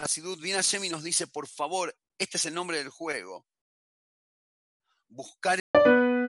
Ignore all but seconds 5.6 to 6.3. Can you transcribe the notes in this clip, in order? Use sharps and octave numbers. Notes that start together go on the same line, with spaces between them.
D5
B3 B4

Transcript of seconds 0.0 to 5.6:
Hasidut, viene Hashem y nos dice, por favor, este es el nombre del juego. Buscar